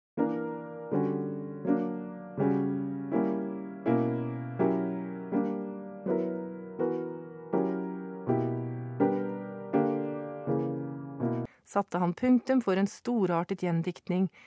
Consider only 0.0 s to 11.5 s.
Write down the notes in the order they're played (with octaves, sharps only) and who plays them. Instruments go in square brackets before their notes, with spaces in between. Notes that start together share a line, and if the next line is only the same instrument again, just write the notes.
[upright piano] E3 A#3 D4 A#4
D3 G3 C#4 F#4
F#3 A#3 D4
C#3 G3 C#4 F#4
G3 A#3 C#4 E4
B2 A#3 C#4 E4
F#3 C#4 E4 G4 A#4
G3 A#3 D4
F#3 B3 E4 A#4
E3 B3 F#4 A#4
F#3 C#4 E4 G4 A#4
B2 A#3 E4 G4
G3 B3 D4 G4 A#4
D3 A#3 D4 G4
C#3 E3 A#3
B2 A#3 E4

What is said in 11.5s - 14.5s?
satte han punktum for en storartet gjendiktning,